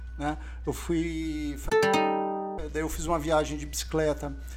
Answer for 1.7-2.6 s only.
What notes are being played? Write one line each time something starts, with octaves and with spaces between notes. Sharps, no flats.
A4
G3
D#4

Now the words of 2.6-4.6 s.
Daí eu fiz uma viagem de bicicleta